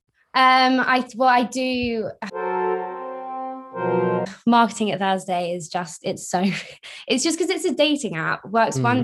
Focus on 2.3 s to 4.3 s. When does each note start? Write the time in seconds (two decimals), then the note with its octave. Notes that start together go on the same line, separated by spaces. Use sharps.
2.33 F#3 F#4 A4 A#4 C5
2.89 C4
3.74 B2 F3 F#3 A#4 C5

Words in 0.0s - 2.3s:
um I well I do